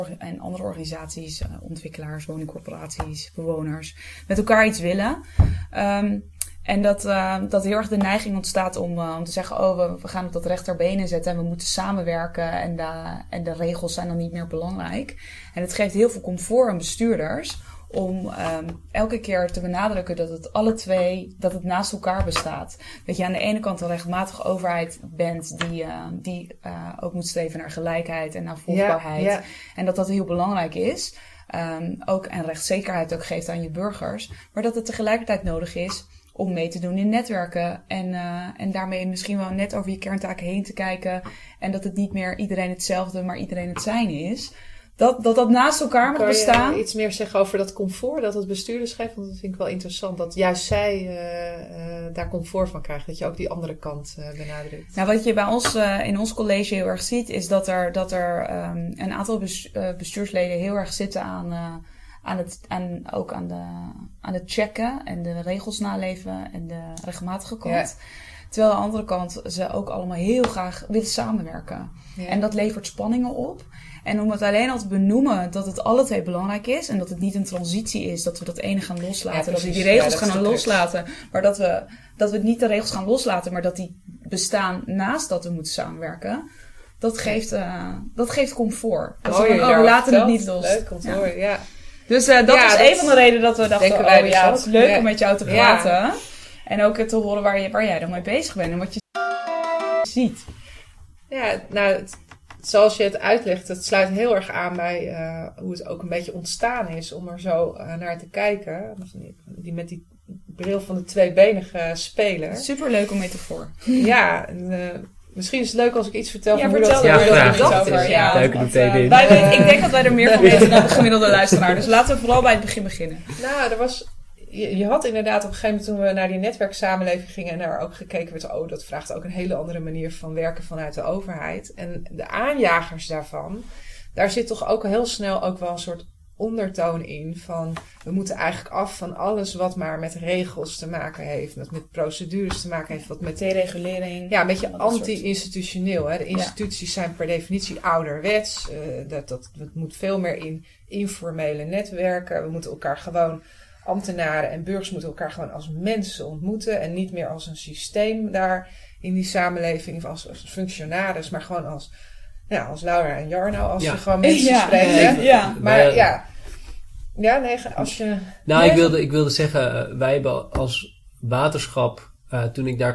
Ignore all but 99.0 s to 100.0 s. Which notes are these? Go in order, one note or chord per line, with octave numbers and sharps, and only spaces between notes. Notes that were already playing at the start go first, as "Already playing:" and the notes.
G4 F5
C#5
E4
E4 E5
G4 E5